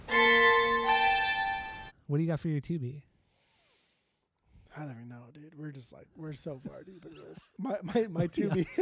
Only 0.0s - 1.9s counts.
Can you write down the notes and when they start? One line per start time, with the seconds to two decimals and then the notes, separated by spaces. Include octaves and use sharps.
0.11 A#3 A5 C6 A6 B6 C#7
0.87 G5 A5